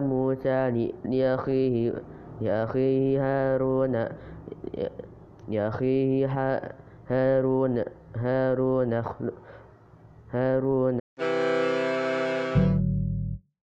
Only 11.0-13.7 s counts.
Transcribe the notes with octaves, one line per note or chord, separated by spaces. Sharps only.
C3 E3
G#1 D3 F#3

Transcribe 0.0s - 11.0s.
موسى لأخيه لأخيه هارون لأخيه هارون هارون هارون